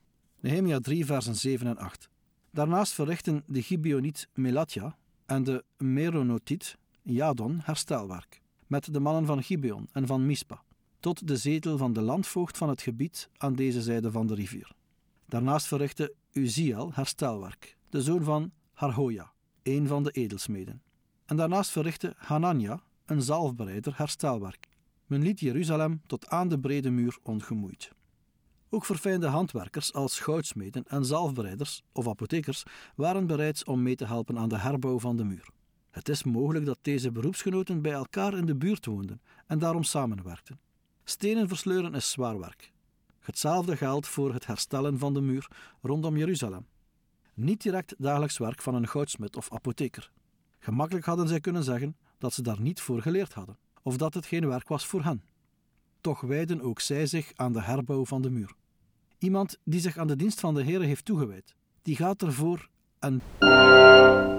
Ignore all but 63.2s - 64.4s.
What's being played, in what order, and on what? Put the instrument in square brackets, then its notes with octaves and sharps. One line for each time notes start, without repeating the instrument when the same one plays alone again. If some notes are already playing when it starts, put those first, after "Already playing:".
[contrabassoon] G2 [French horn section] C3 [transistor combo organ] F6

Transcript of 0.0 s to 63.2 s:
Nehemia 3, versen 7 en 8. Daarnaast verrichten de Gibeoniet Melatja en de Meronotiet Jadon herstelwerk, met de mannen van Gibeon en van Mispa, tot de zetel van de landvoogd van het gebied aan deze zijde van de rivier. Daarnaast verrichtte Uziel herstelwerk, de zoon van Harhoja, een van de edelsmeden. En daarnaast verrichtte Hanania, een zalfbereider, herstelwerk. Men liet Jeruzalem tot aan de brede muur ongemoeid. Ook verfijnde handwerkers als goudsmeden en zalfbereiders of apothekers waren bereid om mee te helpen aan de herbouw van de muur. Het is mogelijk dat deze beroepsgenoten bij elkaar in de buurt woonden en daarom samenwerkten. Stenen versleuren is zwaar werk. Hetzelfde geldt voor het herstellen van de muur rondom Jeruzalem. Niet direct dagelijks werk van een goudsmid of apotheker. Gemakkelijk hadden zij kunnen zeggen dat ze daar niet voor geleerd hadden, of dat het geen werk was voor hen. Toch wijden ook zij zich aan de herbouw van de muur. Iemand die zich aan de dienst van de Heer heeft toegewijd, die gaat ervoor en